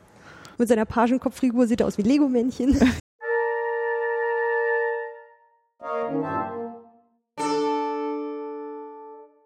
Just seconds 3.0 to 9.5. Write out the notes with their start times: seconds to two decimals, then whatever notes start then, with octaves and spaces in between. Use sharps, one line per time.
3.22 A#4 D5 A5 A#5
5.82 A#3 A#4 C#5 D#5 F5
6.05 D#3 E3 C#4
6.22 G2 A#2 G4 C5 E5 A5
6.43 A#3
7.38 D4 A4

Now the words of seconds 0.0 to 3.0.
Mit seiner Pagenkopffigur sieht er aus wie Lego-Männchen.